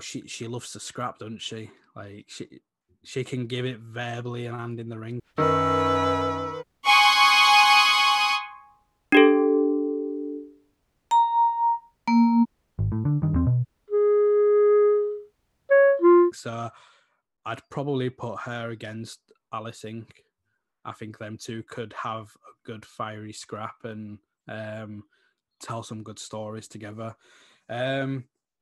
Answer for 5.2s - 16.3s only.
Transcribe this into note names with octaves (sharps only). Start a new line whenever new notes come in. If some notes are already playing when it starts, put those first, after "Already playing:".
F#2 D#3 B4 E6
G#5 C6 C#6 D#6 F#6
D4 G4 A4
A#5
A#3
G#1
A2
D3
G2 D#3
E2 C4
B2
G#4
C#5
F4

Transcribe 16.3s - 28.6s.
So I'd probably put her against Alice Inc. I think them two could have a good fiery scrap and um, tell some good stories together. Um,